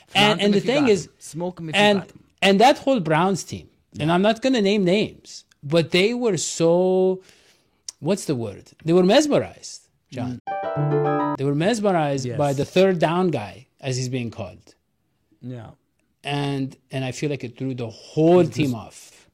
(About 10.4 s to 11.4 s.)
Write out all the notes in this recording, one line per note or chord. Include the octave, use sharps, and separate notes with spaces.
D5 G5
A#4 B4 E5
D3 E4
D4 F4 A4
D5 G5 D#6 E6 G#6
A#5 B5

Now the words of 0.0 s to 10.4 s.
and and the thing is. Smoke 'em if you and and that whole Browns team, and I'm not gonna name names, but they were so what's the word? They were mesmerized, John.